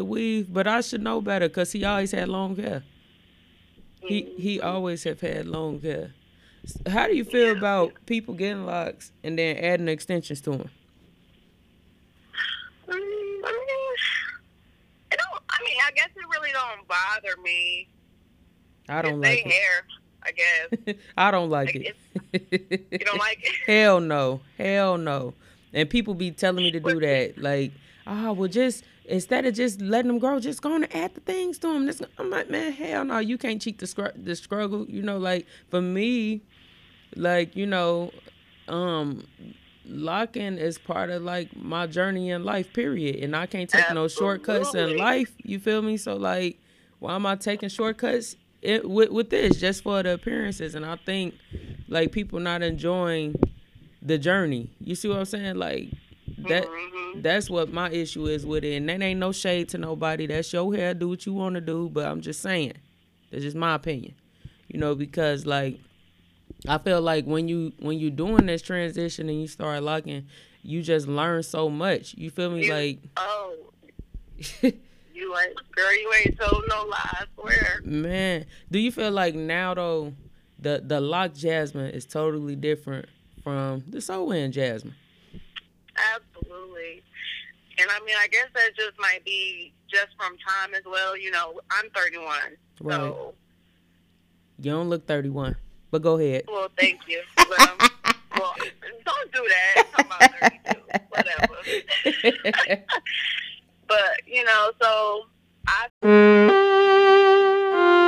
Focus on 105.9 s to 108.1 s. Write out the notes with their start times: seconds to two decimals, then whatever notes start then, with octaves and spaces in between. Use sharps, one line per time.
106.05 G#3
106.48 G4
107.75 F4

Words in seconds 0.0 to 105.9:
weave? But I should know better, cause he always had long hair. He he mm-hmm. always have had long hair. How do you feel about people getting locks and then adding extensions to them? Um, Mm, I mean, it don't. I mean, I guess it really don't bother me. I don't like they hair. I guess it. I don't like Like, it. you don't like it. Hell no. Hell no. And people be telling me to do that. Like, ah, well, just instead of just letting them grow, just going to add the things to them. This, I'm like, man, hell no. You can't cheat the scr- the struggle. You know, like for me, like you know, um, locking is part of like my journey in life. Period. And I can't take no shortcuts in life. You feel me? So like, why am I taking shortcuts? It, with with this just for the appearances, and I think like people not enjoying the journey. You see what I'm saying? Like that Mhm. that's what my issue is with it. And that ain't no shade to nobody. That's your hair. Do what you want to do. But I'm just saying. That's just my opinion. You know, because like I feel like when you when you doing this transition and you start locking, you just learn so much. You feel me? Oh. You- Like Oh, you ain't girl. You ain't told no lie. I swear. man, do you feel like now though the the lock jasmine is totally different from the soul wind jasmine? Absolutely. And I mean, I guess that just might be just from time as well. You know, I'm 31. Right. So, You don't look 31. But go ahead. well, thank you. But, um, well, don't do that. I'm talking about 32. Whatever. but, you know, so I've